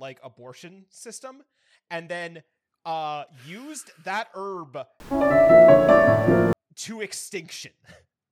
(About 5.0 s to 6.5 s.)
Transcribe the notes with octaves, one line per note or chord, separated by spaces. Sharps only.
C#4 E4
D5
D3 E5
F3 A#3 E5
D3 C#5
A3 E4 D5
A2
F3 A#3